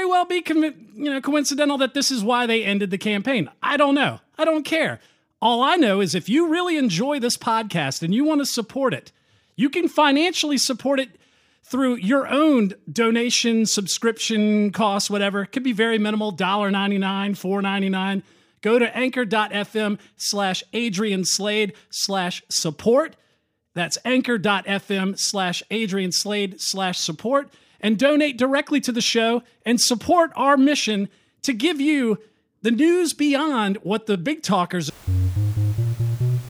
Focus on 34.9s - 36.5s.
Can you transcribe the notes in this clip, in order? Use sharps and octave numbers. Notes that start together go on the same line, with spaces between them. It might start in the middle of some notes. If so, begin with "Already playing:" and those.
F#2
G#2
G#2
A#2
A#2
B2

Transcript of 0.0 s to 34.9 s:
well be you know coincidental that this is why they ended the campaign. I don't know. I don't care. All I know is if you really enjoy this podcast and you want to support it, you can financially support it through your own donation, subscription costs, whatever. It could be very minimal, $1.99, $4.99. Go to anchor.fm slash Adrian Slade slash support. That's anchor.fm slash Adrian Slade slash support and donate directly to the show and support our mission to give you the news beyond what the big talkers